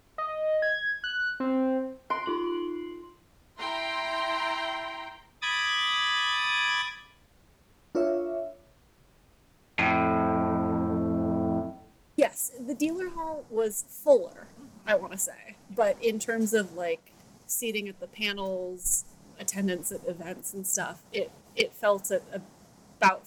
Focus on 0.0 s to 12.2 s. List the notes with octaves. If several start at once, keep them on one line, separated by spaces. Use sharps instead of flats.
D#5
G#6
F#6
C4
C6 F#6 D7
D#4 F4 F#7
E4 G5 A#5 C6
B5 D6 D#6 G#6 A6
D4 F4 A#4 C#5 E5
F2 A2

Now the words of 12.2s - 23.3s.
Yes, the dealer hall was fuller, I want to say. But in terms of like seating at the panels, attendance at events and stuff, it it felt at about